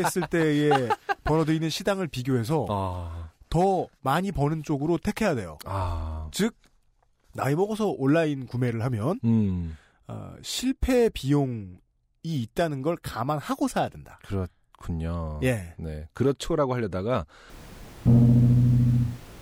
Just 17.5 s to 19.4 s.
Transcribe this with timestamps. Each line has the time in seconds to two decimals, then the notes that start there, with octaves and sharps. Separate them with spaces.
18.06 F#1 B2 A#3 C#4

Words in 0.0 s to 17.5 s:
했을 때에 벌어들이는 시당을 비교해서 아, 더 많이 버는 쪽으로 택해야 돼요. 아, 즉, 나이 먹어서 온라인 구매를 하면, 음, 어, 실패 비용이 있다는 걸 감안하고 사야 된다. 그렇군요. 예. 네, 그렇죠라고 하려다가